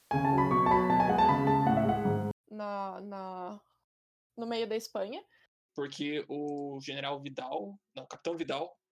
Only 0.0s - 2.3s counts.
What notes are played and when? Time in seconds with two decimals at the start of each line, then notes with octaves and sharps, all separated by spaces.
0.11 C#3 G#5
0.25 A5
0.33 F#3
0.38 B5
0.51 B2 C#6
0.66 A5
0.70 F#3 B5
0.89 B2 A5
1.00 G#5
1.08 G#3 F#5
1.18 A5
1.28 C#3 B5
1.47 G#3 A5
1.66 A2 F#5
1.77 E5
1.85 G#3 F#5
2.05 G#2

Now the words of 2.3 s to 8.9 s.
na, na no meio da Espanha. Porque o general Vidal, não, o capitão Vidal,